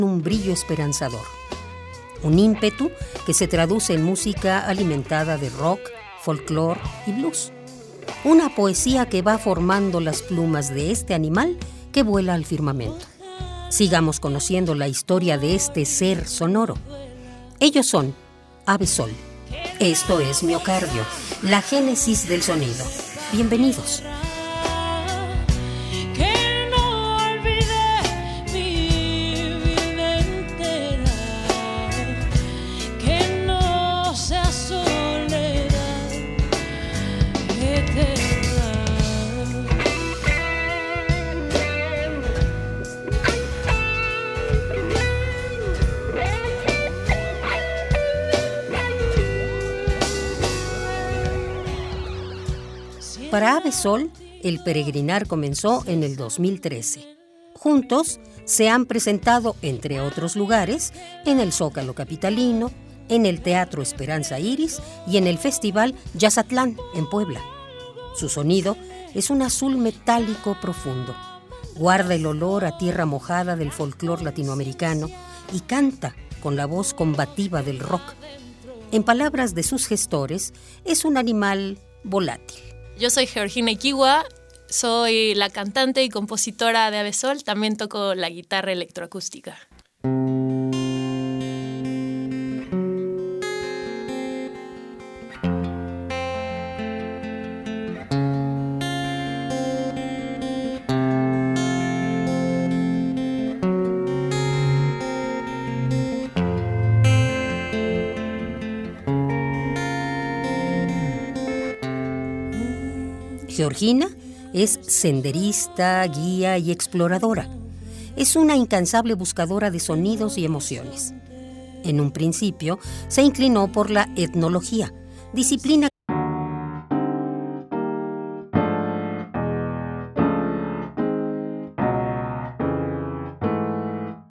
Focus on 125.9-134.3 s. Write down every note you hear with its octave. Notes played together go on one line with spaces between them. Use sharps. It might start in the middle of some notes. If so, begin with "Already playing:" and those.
D#2 D3 F#3
D3 G3 C4 D#4
D#3 G3 A#3
G#2 F3 A3 D4
E2 B2 G#3
C#2 C#3 F3 A3 D4
D#3 G#3 C4
C#2 B2 F#3
F2 C#3 E3
G#2 E3 A3